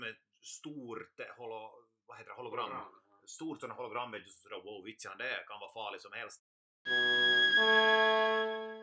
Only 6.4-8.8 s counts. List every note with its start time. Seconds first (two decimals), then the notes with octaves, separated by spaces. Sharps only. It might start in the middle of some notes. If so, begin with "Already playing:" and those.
6.88 B2 G#6
7.58 A3